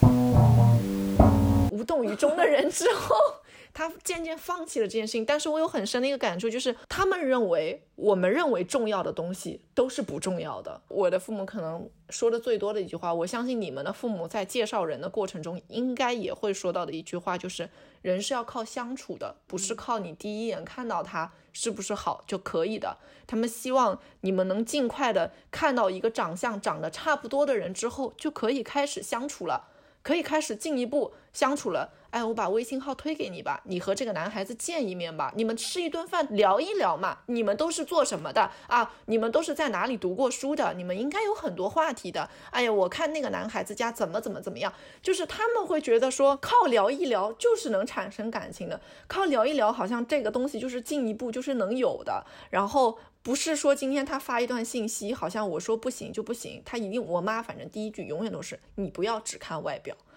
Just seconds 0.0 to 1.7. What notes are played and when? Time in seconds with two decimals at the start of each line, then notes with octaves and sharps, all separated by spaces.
0.02 B2
0.32 E2 A#2 D3 A3
0.57 A#2 E3 G3
0.73 G2
1.19 A1 F#2 G#3 C#4